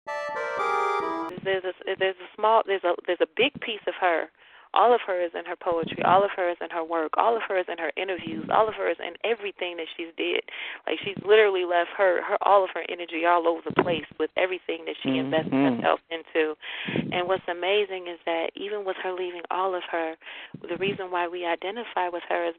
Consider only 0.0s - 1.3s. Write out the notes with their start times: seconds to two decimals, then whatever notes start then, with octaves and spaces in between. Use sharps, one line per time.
0.07 D5 E5 A5
0.35 A#4 C5 D5 E5
0.58 G4 G#4 A#4 D6
1.01 E4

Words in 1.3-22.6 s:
there's a there's a small there's a there's a big piece of her all of her is in her poetry all of her is in her work all of her is in her interviews all of her is in everything that she's did like she's literally left her her all of her energy all over the place with everything that she mm-hmm. invested herself into and what's amazing is that even with her leaving all of her the reason why we identify with her as